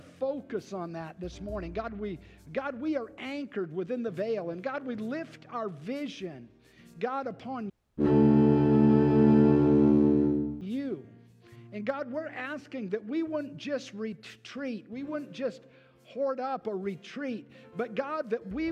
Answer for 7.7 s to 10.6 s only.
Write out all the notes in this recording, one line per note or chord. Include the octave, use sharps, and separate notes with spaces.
D2 C#3 A3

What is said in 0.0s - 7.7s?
to focus on that this morning. God, we God, we are anchored within the veil. And God, we lift our vision, God, upon